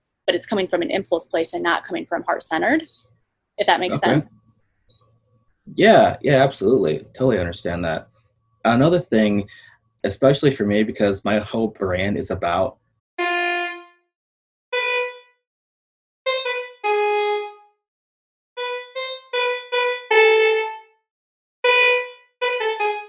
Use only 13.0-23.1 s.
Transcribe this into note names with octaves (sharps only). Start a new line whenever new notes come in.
F4
B4
C5
B4
G#4
B4
C5
B4
B4
A4
B4
B4
A4
G#4